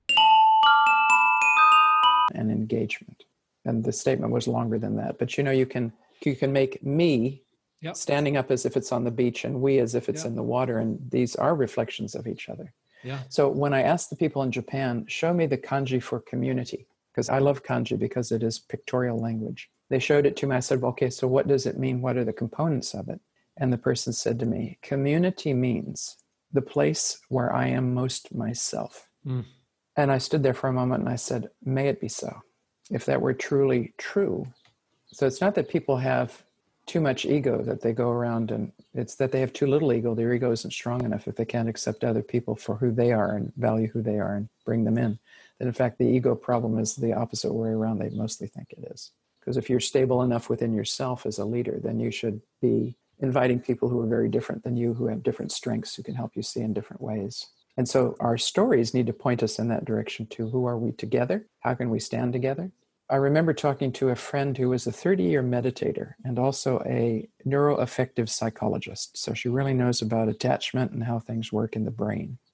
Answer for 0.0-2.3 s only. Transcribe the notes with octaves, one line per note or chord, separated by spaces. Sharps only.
F7
A5 F#7
D6 F6 F#7
E7
B5 E7
D#7
D#6 G6
F7
B5 F#7